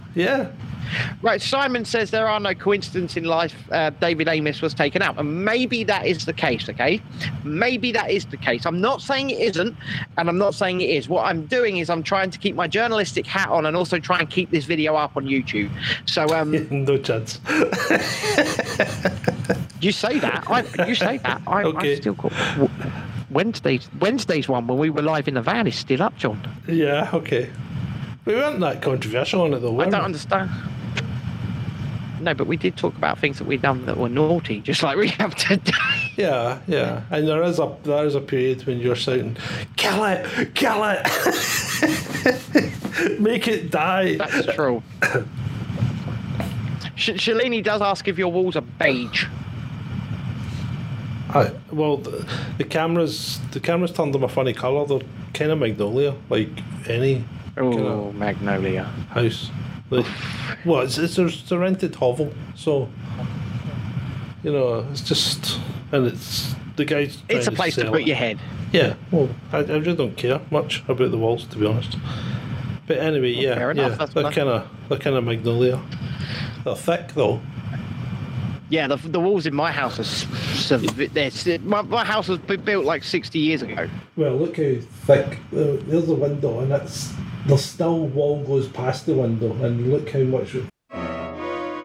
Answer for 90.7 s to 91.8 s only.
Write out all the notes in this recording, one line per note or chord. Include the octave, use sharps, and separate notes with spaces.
E2 C3 F3 C#5 D#5 E5
D#4 F4 B4 C#5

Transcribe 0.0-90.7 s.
Yeah. Right, Simon says there are no coincidences in life. Uh, David Amess was taken out, and maybe that is the case. Okay, maybe that is the case. I'm not saying it isn't, and I'm not saying it is. What I'm doing is I'm trying to keep my journalistic hat on, and also try and keep this video up on YouTube. So, um, no chance. you say that, I, you say that. I, Okay. I still call Wednesday's Wednesday's one when we were live in the van is still up, John. Yeah. Okay. We weren't that controversial on it though. I don't we? understand. No, but we did talk about things that we'd done that were naughty, just like we have today. Yeah, yeah. And there is a there is a period when you're shouting, "Kill it! Kill it! Make it die!" That's true. Sh- Shalini does ask if your walls are beige. I, well, the, the cameras the cameras turned them a funny colour. They're kind of magnolia, like any Oh, magnolia. house. Like, well, it's, it's, a- it's a rented hovel, so you know it's just and it's the guys. It's a place to sell put it. your head. Yeah, well, I, I really don't care much about the walls, to be honest. But anyway, yeah, enough, yeah, that's they're kind of they're kind of magnolia. They're thick though. Yeah, the, the walls in my house are. My, my house was built like 60 years ago. Well, look how thick. There's a window, and it's there's still wall goes past the window, and look how much